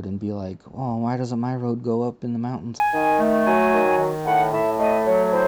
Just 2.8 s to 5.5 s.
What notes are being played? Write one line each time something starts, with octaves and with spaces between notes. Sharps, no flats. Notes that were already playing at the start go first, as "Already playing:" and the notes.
Already playing: G#5
D#3
A3
F#3 G#5
D#3
D#3
A2 F#5
A2 E5
A3 D#5
F#3 C#5
C#5
A2 C5